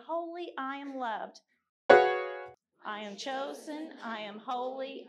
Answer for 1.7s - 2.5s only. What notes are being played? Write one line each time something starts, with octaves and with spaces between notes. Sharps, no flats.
F#4 G#4 B4 C#5 F5 F#5